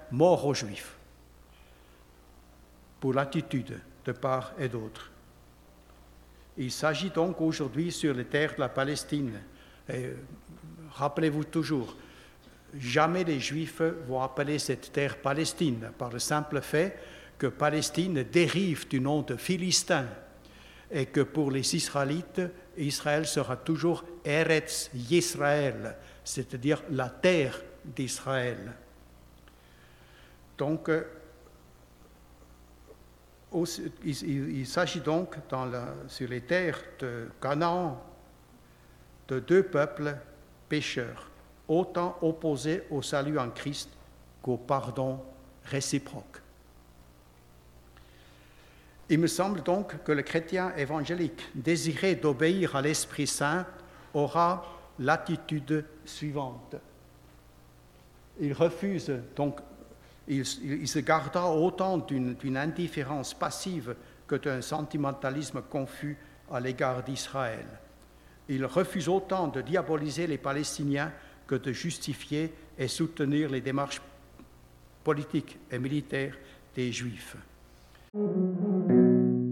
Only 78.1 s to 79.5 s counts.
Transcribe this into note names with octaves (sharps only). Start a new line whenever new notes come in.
G#3
F3
F#3
F3
G#3
F#3
F3
B2 F#3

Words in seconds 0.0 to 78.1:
morts aux Juifs. Pour l'attitude de part et d'autre. Il s'agit donc aujourd'hui sur les terres de la Palestine. Euh, rappelez-vous toujours, jamais les Juifs vont appeler cette terre Palestine par le simple fait que Palestine dérive du nom de Philistin et que pour les Israélites, Israël sera toujours Eretz Yisraël, c'est-à-dire la terre d'Israël. Donc, euh, il, s'agit donc sur les terres de Canaan de deux peuples pécheurs, autant opposés au salut en Christ qu'au pardon réciproque. Il me semble donc que le chrétien évangélique désiré d'obéir à l'Esprit Saint aura l'attitude suivante. Il refuse donc il, se garda autant d'une indifférence passive que d'un sentimentalisme confus à l'égard d'Israël. Il refuse autant de diaboliser les Palestiniens que de justifier et soutenir les démarches politiques et militaires des Juifs.